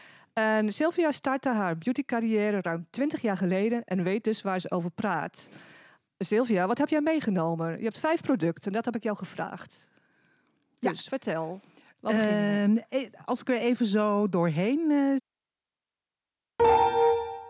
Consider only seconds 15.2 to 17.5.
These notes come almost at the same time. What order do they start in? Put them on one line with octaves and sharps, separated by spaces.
A#4 A5 G5